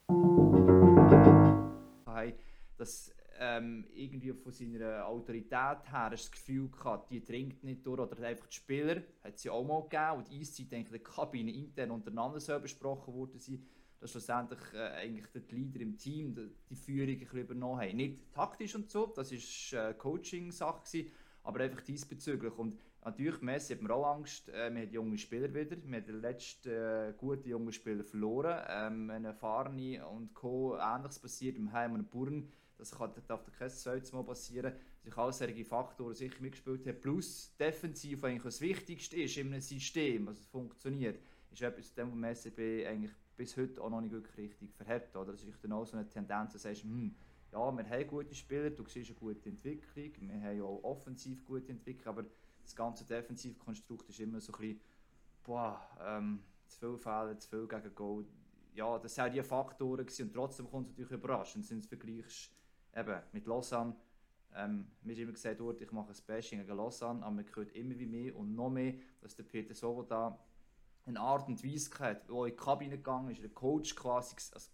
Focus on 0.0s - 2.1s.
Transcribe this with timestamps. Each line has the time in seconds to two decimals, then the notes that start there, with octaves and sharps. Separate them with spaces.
0.09 F3
0.23 F3
0.37 G#1
0.53 F#2
0.68 F#2
0.82 F3
0.97 G#1
1.12 G#1
1.26 G#1